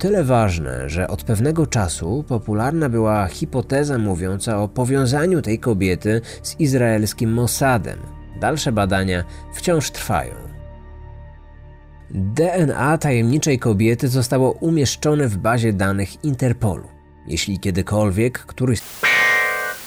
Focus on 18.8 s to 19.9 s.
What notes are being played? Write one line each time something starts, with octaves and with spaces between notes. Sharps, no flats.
A4 B4 C5 D5 D#5 F#5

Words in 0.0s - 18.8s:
tyle ważne, że od pewnego czasu popularna była hipoteza mówiąca o powiązaniu tej kobiety z izraelskim Mossadem. Dalsze badania wciąż trwają. DNA tajemniczej kobiety zostało umieszczone w bazie danych Interpolu. Jeśli kiedykolwiek któryś